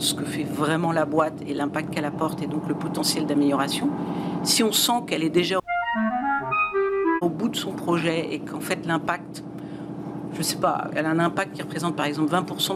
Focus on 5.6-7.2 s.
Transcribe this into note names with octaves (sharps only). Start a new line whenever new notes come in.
F5
A#5
A3
B3
C#4
C3
D#6
G4
G4
E4